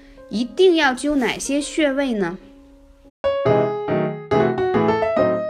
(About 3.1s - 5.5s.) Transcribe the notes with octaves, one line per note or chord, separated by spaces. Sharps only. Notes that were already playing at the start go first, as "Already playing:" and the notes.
C#5
C3 E3 G#3 D#4 G#4
D#3 F#3 A3
C3 E3 A3 G#4
F#4
F#4
A2 E3 A3 G#4
A4
E5
A2 F#3 A3 C4 D#4 D#5